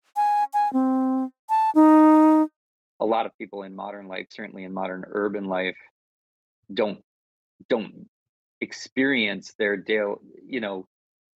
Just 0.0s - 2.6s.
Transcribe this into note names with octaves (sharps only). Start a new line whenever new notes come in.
G#5
G#5
C4
A5
D#4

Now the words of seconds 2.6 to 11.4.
A lot of people in modern life, certainly in modern urban life, don't don't experience their daily, you know,